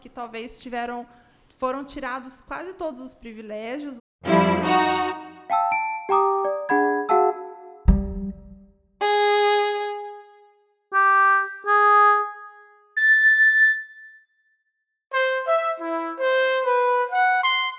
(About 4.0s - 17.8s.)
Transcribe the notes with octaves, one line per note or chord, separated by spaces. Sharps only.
F2 F3 G3 E4
D#4 F#4 A#5
F5 G5 A5 E6
A5 D7
G4 G5 A#5 D6 D#6
D5
D4 G#4 F#5 B5 G#6
F#4 G#4 F5 F#5 A5 E6
G3
G#4
G4
G#4
A6
C5
E5
E4
C5
B4
F#5
C6